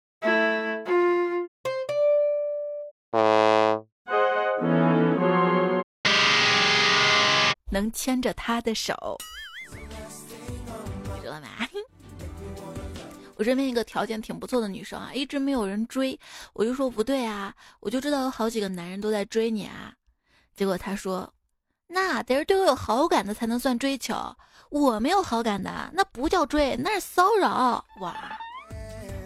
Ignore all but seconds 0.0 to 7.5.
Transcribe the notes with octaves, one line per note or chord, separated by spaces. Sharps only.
A3 E4
F4
C5
D5
A2
G#4 C5 D#5 F#5
E3 B3 C#4 D#4 A4
F3 F#3 B3 G#4 C#5 C6
G#3 G4